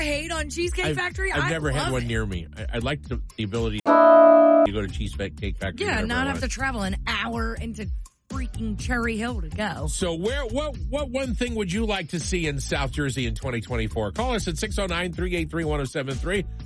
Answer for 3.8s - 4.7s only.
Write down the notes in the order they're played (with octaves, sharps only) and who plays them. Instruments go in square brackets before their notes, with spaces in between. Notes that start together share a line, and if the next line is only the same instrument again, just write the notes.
[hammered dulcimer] A#3 D4 E4 D#5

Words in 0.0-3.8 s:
hate on Cheesecake I've, Factory. I've I never had one it. near me. I, I like the, the ability